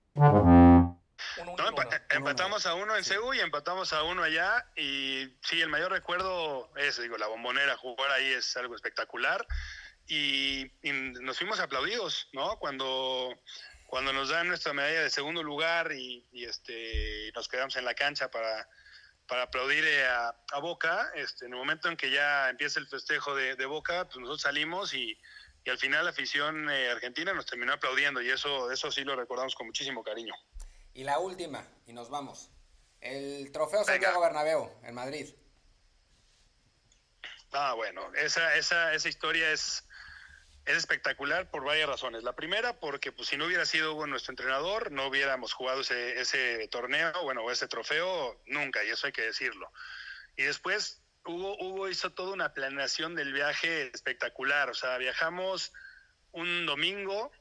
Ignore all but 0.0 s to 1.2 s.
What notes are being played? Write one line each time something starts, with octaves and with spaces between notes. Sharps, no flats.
D3
G#2
F2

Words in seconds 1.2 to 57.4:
No, empatamos a uno en sí. y empatamos a uno allá. Y sí, el mayor recuerdo es, digo, la bombonera, jugar ahí es algo espectacular. Y, y nos fuimos aplaudidos, ¿no? Cuando cuando nos dan nuestra medalla de segundo lugar y, este nos quedamos en la cancha para, para aplaudir eh, a, Boca, este, en el momento en que ya empieza el festejo de, Boca, pues nosotros salimos y, al final la afición eh, argentina nos terminó aplaudiendo y eso, eso sí lo recordamos con muchísimo cariño. Y la última, y nos vamos. El trofeo Santiago Bernabéu en Madrid. Ah, bueno, esa, esa, esa historia es, es espectacular por varias razones. La primera, porque pues, si no hubiera sido Hugo nuestro entrenador, no hubiéramos jugado ese, ese torneo, bueno, ese trofeo nunca, y eso hay que decirlo. Y después, Hugo, Hugo hizo toda una planeación del viaje espectacular. O sea, viajamos un domingo,